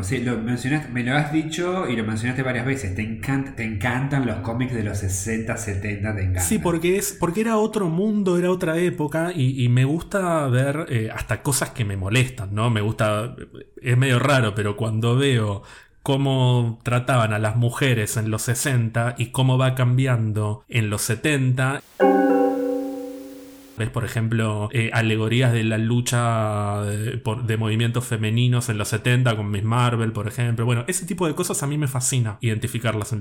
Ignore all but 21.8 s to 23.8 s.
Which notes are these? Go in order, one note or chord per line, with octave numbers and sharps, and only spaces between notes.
C#4 D4 G4 C5 D5
B4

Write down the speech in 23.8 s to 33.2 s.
ves por ejemplo eh, alegorías de la lucha de, movimientos femeninos en los 70 con Miss Marvel, por ejemplo, bueno, ese tipo de cosas a mí me fascina identificarlas en